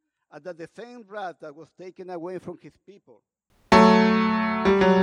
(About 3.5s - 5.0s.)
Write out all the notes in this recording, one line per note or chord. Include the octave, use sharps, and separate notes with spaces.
F#3 A3
G3
F#3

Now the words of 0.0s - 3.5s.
and that the same wrath that was taken away from his people